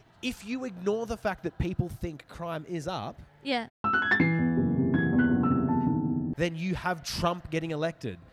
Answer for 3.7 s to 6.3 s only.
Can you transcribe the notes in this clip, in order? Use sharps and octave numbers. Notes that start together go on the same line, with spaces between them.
E6
F#6
G#6
A6
E3 C7
E2
F#1
C3
E3 G#6
E2
F#6
F#1
E6
C3
E2 A5
D#3
E2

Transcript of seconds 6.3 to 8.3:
then you have Trump getting elected